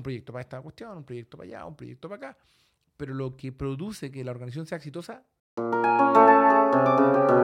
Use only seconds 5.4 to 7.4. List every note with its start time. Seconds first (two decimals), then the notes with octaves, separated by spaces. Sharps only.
5.57 A#2
5.72 A#4
5.84 G#5
5.99 C#4
6.15 A3
6.28 A5
6.50 G#4
6.72 C3
6.86 D6
6.98 C#3
7.14 G4
7.29 B2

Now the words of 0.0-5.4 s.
Un proyecto para esta cuestión, un proyecto para allá, un proyecto para acá. Pero lo que produce que la organización sea exitosa